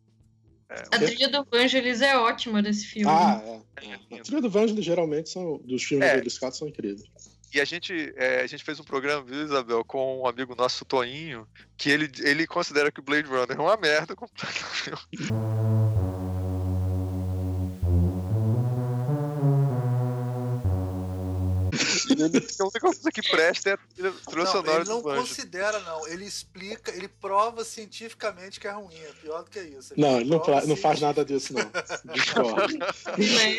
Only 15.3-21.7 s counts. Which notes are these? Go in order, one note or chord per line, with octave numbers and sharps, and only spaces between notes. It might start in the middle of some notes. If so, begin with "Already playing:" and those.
Already playing: A2
F#2
F2
F#2
A2
B2
B2
D3
C#3
B2
F#2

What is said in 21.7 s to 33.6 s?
ele a única coisa que presta é a trilha sonora Ele não considera, não. Ele explica, ele prova cientificamente que é ruim. É pior do que isso. Ele não, ele não, não faz nada disso, não. Discorda.